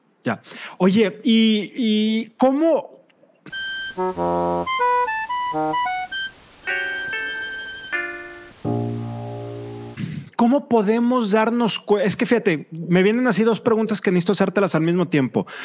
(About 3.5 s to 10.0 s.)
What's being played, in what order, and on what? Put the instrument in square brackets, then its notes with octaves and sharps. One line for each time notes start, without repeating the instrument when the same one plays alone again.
[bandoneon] G6
F#3
F2
C6
B4
A5
B5
D#3
B5
F#5
G6
[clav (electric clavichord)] F#4 G4 C#5 [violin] G6
[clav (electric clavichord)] A4
D4 F4
[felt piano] A#1